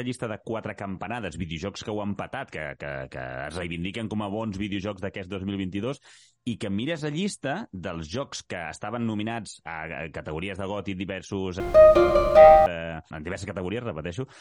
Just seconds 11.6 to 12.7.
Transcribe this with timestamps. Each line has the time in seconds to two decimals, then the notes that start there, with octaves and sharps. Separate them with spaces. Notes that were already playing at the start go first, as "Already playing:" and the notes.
Already playing: F4
11.74 D#5
11.95 F4 D5
12.15 D5
12.35 G4 D#5